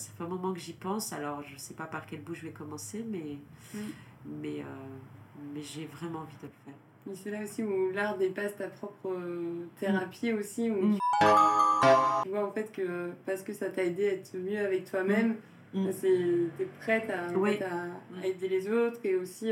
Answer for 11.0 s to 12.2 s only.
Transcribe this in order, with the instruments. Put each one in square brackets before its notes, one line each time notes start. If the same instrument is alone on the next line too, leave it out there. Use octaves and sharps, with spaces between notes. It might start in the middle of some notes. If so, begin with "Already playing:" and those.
Already playing: [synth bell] B5
G#5
[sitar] G#2
[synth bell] D6
D#6
D6
[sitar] C3 [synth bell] C6